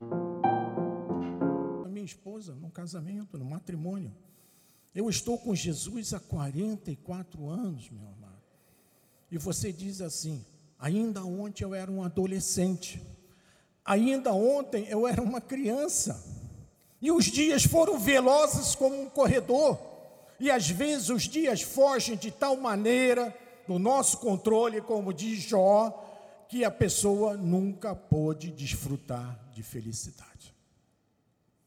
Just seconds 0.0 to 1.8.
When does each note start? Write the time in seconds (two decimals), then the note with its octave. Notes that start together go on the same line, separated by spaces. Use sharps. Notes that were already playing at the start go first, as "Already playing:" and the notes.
Already playing: A#2
0.11 F3
0.44 A#2 G5
0.77 F3
1.09 F2
1.41 C#3 F3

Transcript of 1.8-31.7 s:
a minha esposa, no casamento, no matrimônio. Eu estou com Jesus há 44 anos, meu amado. E você diz assim: ainda ontem eu era um adolescente, ainda ontem eu era uma criança, e os dias foram velozes como um corredor, e às vezes os dias fogem de tal maneira do nosso controle, como diz Jó, que a pessoa nunca pôde desfrutar de felicidade.